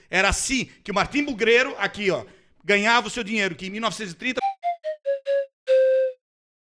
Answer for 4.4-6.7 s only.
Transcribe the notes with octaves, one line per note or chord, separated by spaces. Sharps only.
G5
F5
D#5
C#5
C#5
C5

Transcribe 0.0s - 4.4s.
Era assim que o Martim Bugreiro, aqui, ó, ganhava o seu dinheiro. Que em 1930